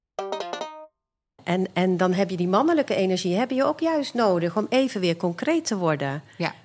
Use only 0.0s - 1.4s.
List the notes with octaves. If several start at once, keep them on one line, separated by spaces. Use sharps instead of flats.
G3 G4
D#4
F3 F4
D4
D#4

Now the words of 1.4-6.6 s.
En, en dan heb je die mannelijke energie heb je ook juist nodig om even weer concreet te worden. Ja.